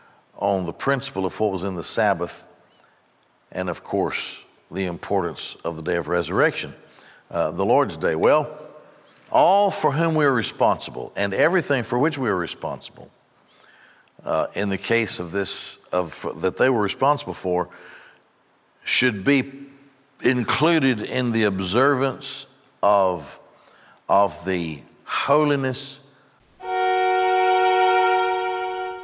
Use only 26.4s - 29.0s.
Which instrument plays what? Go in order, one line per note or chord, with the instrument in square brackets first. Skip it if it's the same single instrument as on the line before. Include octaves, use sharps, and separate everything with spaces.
[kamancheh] F#4 A#4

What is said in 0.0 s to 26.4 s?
on the principle of what was in the Sabbath and, of course, the importance of the day of resurrection, uh, the Lord's Day. Well, all for whom we are responsible and everything for which we are responsible uh, in the case of this, of that they were responsible for, should be included in the observance of, of the holiness